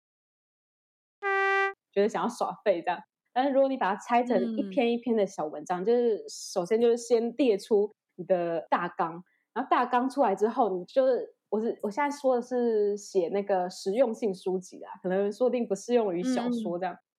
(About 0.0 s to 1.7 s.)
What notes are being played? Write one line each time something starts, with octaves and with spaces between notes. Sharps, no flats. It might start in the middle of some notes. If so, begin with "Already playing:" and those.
G4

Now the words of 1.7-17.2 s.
觉得想要耍废这样。但是如果你把它拆成一篇一篇的小文章，嗯、就是首先就是先列出你的大纲，然后大纲出来之后，你就是我是我现在说的是写那个实用性书籍啊，可能说不定不适用于小说这样，嗯、